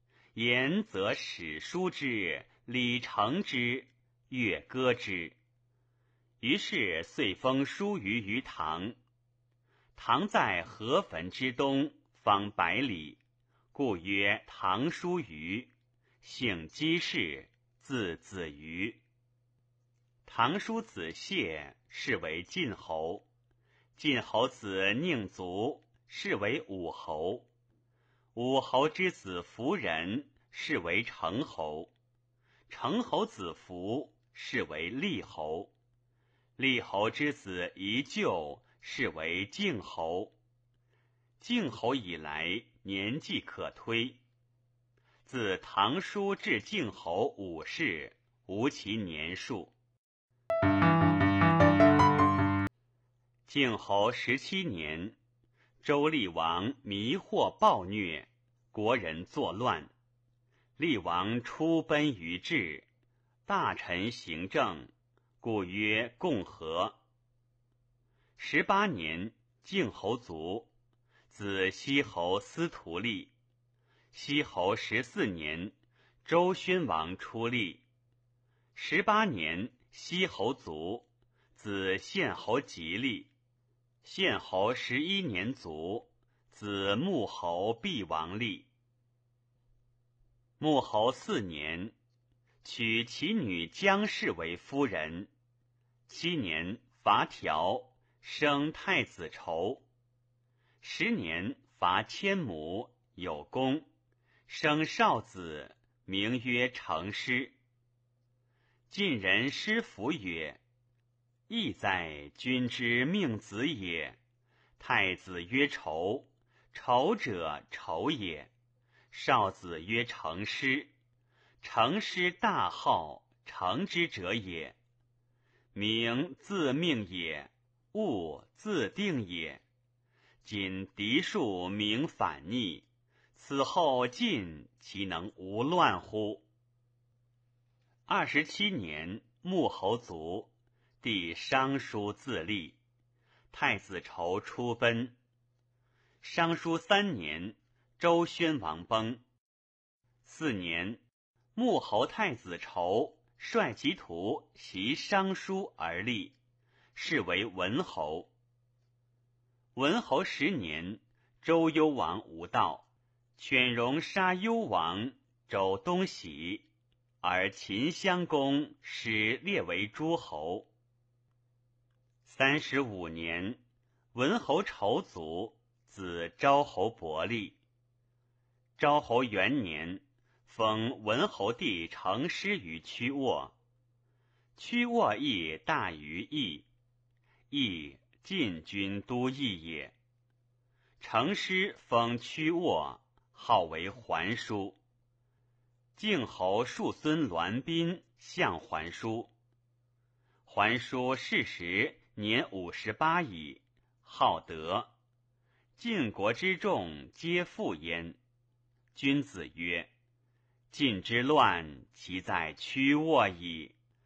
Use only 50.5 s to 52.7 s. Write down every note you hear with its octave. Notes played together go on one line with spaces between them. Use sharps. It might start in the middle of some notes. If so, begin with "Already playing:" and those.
Already playing: E5
G2
E3
G2
G2
E3
G2 D5
D3 E5
G2 B5
G2 C6
G2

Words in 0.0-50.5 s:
言则史书之，礼成之，乐歌之。于是遂封叔虞于唐。唐在河汾之东，方百里，故曰唐叔虞。姓姬氏，字子虞。唐叔子谢，是为晋侯。晋侯子宁卒，是为武侯。武侯之子夫人，是为成侯；成侯子服，是为厉侯；厉侯之子宜臼，是为敬侯。敬侯以来，年纪可推。自唐叔至敬侯五世，无其年数。